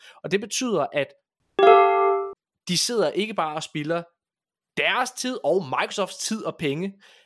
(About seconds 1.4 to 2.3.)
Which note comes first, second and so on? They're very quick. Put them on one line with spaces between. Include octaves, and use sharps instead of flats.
G4 F5 A4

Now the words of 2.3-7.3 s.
de sidder ikke bare og spilder deres tid og Microsofts tid og penge,